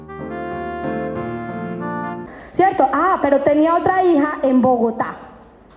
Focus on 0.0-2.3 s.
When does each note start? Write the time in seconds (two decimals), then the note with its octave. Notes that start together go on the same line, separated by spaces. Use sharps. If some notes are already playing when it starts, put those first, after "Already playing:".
Already playing: D#2
0.08 G4
0.19 D#3 A3 C4
0.30 F4
0.51 D#2
0.83 D#3 A3 C4
1.15 A#2 F4
1.48 F3 A3
1.80 A#2 D4
2.03 F4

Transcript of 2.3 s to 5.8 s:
¿cierto? Ah, pero tenía otra hija en Bogotá.